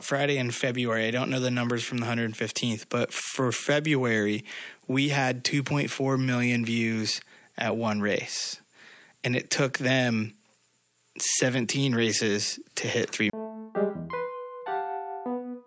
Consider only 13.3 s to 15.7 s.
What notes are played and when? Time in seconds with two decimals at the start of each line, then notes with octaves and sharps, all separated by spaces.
13.33 A3
13.75 G3 G#3 G4
13.95 E2
14.10 B4 C6
14.66 G4 F5 F#5 A5
15.26 B3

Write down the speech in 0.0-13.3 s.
Friday in February, I don't know the numbers from the 115th, but for February, we had 2.4 million views at one race. And it took them 17 races to hit 3